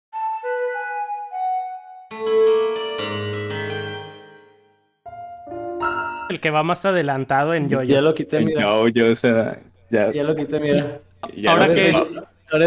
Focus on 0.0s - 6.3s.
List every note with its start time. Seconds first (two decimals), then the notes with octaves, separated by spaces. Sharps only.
0.13 A5
0.43 B4
0.74 G#5
1.31 F#5
2.11 A3
2.26 E4
2.46 A#3
2.75 D5
2.98 G#2
3.33 E5
3.50 D#3
3.70 G5
5.06 F5
5.47 D4 F4
5.80 A#5 E6 F6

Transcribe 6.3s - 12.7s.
el que va más adelantado en yoyos. Ya lo quité, mira. yo, yo, o sea, ya, Ya lo quité, mira. ya Ahora que- es de- ahora